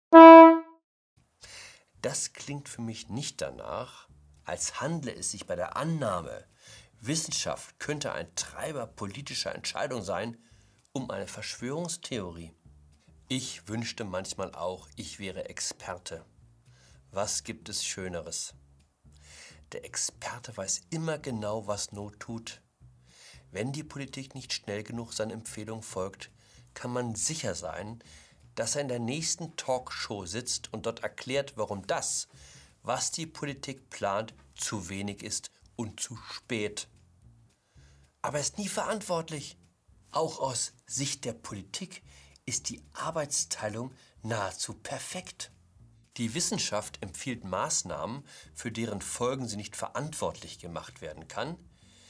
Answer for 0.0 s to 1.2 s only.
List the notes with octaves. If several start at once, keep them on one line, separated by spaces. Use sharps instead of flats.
E4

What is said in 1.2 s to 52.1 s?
Das klingt für mich nicht danach, als handle es sich bei der Annahme, Wissenschaft könnte ein Treiber politischer Entscheidungen sein, um eine Verschwörungstheorie. Ich wünschte manchmal auch, ich wäre Experte. Was gibt es Schöneres? Der Experte weiß immer genau, was Not tut. Wenn die Politik nicht schnell genug seinen Empfehlungen folgt, kann man sicher sein, dass er in der nächsten Talkshow sitzt und dort erklärt, warum das, was die Politik plant, zu wenig ist und zu spät. Aber er ist nie verantwortlich. Auch aus Sicht der Politik ist die Arbeitsteilung nahezu perfekt. Die Wissenschaft empfiehlt Maßnahmen, für deren Folgen sie nicht verantwortlich gemacht werden kann.